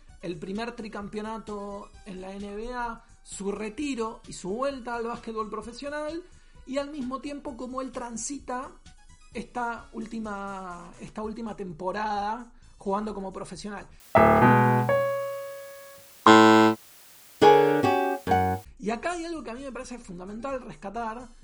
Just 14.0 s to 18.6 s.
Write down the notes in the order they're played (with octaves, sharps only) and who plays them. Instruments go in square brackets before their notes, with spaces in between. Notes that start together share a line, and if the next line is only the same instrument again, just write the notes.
[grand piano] D1 E5
B2 G#3
C#5
[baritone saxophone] A2 [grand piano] C6
[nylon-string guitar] D3 D4 G#4 A#4 C#5 G#5
C#4 F#4 G4
F#2 F#5